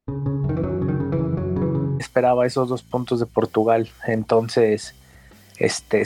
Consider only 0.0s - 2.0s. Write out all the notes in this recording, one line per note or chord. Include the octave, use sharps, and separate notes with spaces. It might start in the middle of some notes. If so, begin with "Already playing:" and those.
C#3
C#3
F#2
D#3
E3
F#2 F#3
C#3
D#3
C#3
E3
F#2
F#2 F#3
C#3
E3
C#3